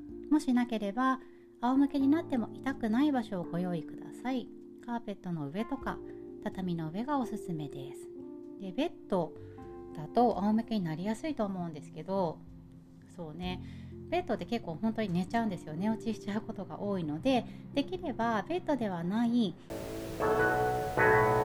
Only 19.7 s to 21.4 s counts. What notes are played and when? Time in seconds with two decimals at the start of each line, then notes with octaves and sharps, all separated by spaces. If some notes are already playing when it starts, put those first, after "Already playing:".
Already playing: A1 A2 F#3 E4 A4
20.20 B1 B2 F#3 E4 A4
20.32 A4
20.39 F#4 B4
20.97 B1 A2 F#3 F#4 B4